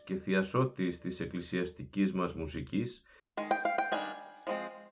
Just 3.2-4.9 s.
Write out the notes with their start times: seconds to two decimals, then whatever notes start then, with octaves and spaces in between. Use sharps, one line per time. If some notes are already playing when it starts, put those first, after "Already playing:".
3.37 D#3 G#3
3.51 G5
3.65 F5
3.78 G5
3.92 D#3 G3 D4 G#5
4.47 F3 G#3 C4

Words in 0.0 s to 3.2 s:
και θειασότης της εκκλησιαστικής μας μουσικής